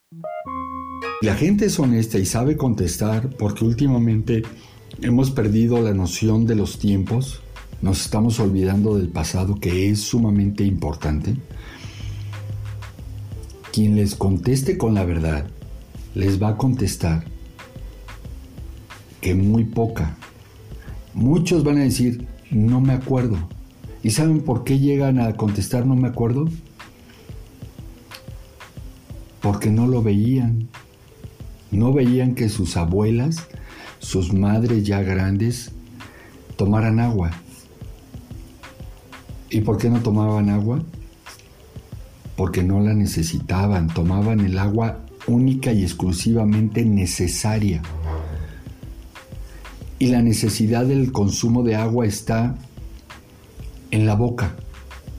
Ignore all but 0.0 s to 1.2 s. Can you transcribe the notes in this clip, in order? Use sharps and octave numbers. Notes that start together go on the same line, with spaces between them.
E3
D#5 F5
E2 C4 C6 C#6
A#4 G#5 D#6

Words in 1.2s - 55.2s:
la gente es honesta y sabe contestar, porque últimamente hemos perdido la noción de los tiempos, nos estamos olvidando del pasado que es sumamente importante, quien les conteste con la verdad les va a contestar que muy poca. Muchos van a decir, no me acuerdo. ¿Y saben por qué llegan a contestar no me acuerdo? porque no lo veían. No veían que sus abuelas, sus madres ya grandes, tomaran agua. ¿Y por qué no tomaban agua? Porque no la necesitaban, tomaban el agua única y exclusivamente necesaria. Y la necesidad del consumo de agua está en la boca,